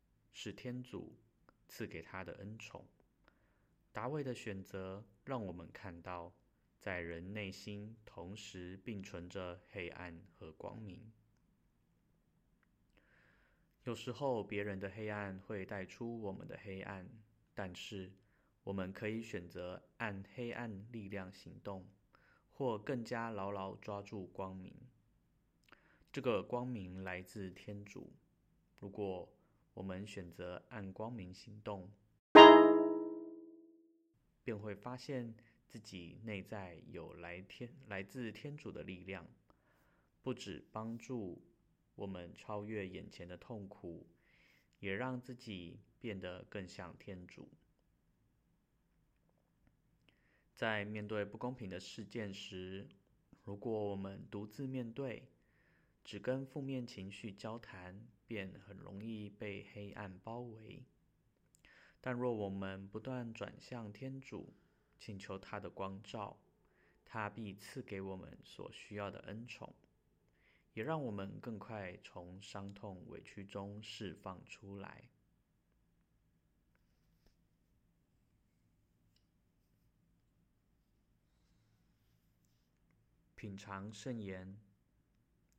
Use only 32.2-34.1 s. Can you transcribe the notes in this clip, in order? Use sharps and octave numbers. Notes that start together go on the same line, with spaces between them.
D#4 E4 G#4 G#5 A#5 C6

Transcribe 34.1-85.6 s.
便会发现自己内在有来天来自天主的力量，不止帮助我们超越眼前的痛苦，也让自己变得更像天主。在面对不公平的事件时，如果我们独自面对，只跟负面情绪交谈，便很容易被黑暗包围。但若我们不断转向天主，请求他的光照，他必赐给我们所需要的恩宠，也让我们更快从伤痛委屈中释放出来。品尝圣言，